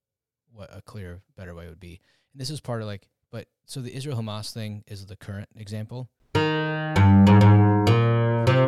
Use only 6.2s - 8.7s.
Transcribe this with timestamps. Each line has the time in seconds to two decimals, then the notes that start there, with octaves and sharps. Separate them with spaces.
6.35 D#3
6.96 G2
7.27 G#2
7.41 G#2
7.87 A#2
8.47 C3